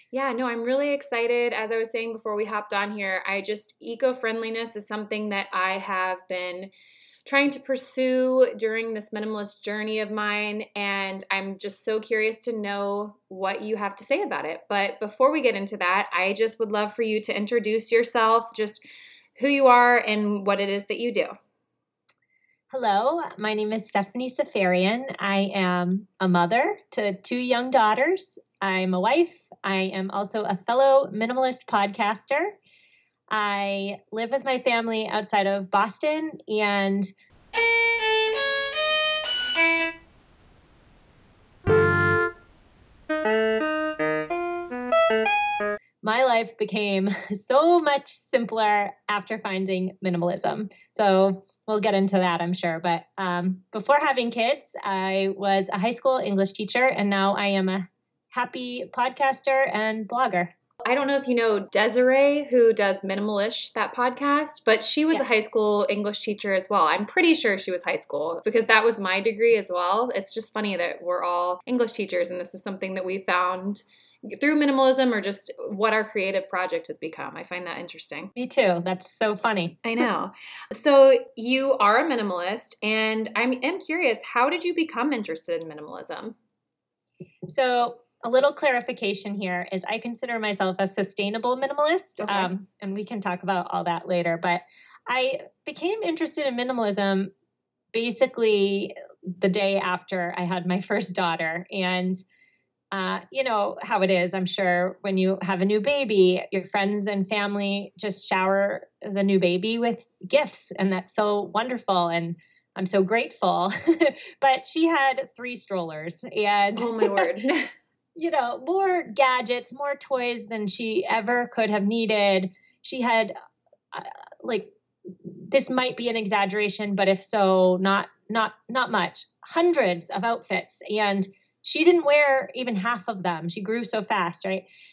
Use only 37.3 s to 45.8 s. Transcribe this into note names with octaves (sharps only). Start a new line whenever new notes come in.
A#4
A4
C#5
D#5
F#6
E4
G2 D3 E3 F4 G4 A4
D#4
A3
D#4
D#3
F4
B3
E5
A3
G#5
G#3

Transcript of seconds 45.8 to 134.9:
my life became so much simpler after finding minimalism. So we'll get into that, I'm sure. But um, before having kids, I was a high school English teacher, and now I am a happy podcaster and blogger. I don't know if you know Desiree, who does Minimalish, that podcast, but she was yeah. a high school English teacher as well. I'm pretty sure she was high school because that was my degree as well. It's just funny that we're all English teachers, and this is something that we found through minimalism or just what our creative project has become. I find that interesting. Me too. That's so funny. I know. So you are a minimalist, and I'm am curious, how did you become interested in minimalism? So a little clarification here is I consider myself a sustainable minimalist, okay. um, and we can talk about all that later. But I became interested in minimalism basically the day after I had my first daughter, and uh, you know how it is. I'm sure when you have a new baby, your friends and family just shower the new baby with gifts, and that's so wonderful and. I'm so grateful. but she had three strollers and Oh my word. you know, more gadgets, more toys than she ever could have needed. She had, uh, like, this might be an exaggeration, but if so, not not not much. Hundreds of outfits, and she didn't wear even half of them. She grew so fast, right?